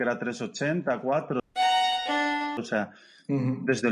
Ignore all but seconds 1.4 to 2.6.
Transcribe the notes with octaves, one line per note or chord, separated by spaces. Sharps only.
F#5 A#5
D4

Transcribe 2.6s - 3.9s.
o sea, desde